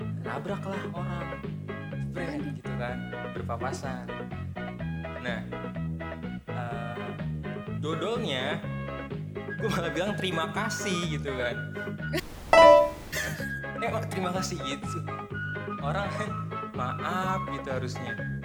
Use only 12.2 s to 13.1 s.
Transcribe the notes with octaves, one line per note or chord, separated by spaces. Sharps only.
D5 E5 B5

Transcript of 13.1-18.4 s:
Eh terima kasih gitu. Orang kan maaf gitu harusnya.